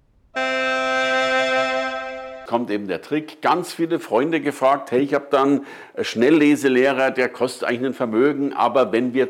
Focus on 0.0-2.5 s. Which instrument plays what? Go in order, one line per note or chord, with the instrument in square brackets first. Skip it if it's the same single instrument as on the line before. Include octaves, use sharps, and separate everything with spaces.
[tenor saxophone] C4 [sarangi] E5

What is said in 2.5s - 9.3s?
kommt eben der Trick, ganz viele Freunde gefragt, hey, ich habe dann Schnellleselehrer, der kostet eigentlich ein Vermögen, aber wenn wir